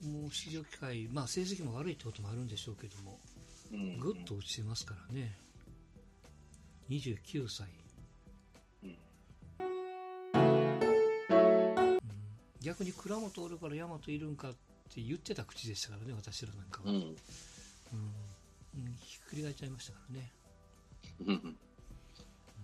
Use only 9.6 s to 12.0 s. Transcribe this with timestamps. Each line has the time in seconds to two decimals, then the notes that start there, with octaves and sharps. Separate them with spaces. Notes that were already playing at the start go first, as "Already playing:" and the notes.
Already playing: F#4
10.34 C#3 E3 A3 F#4
10.81 A4
11.29 F#3 A3 E4 C#5
11.77 F#4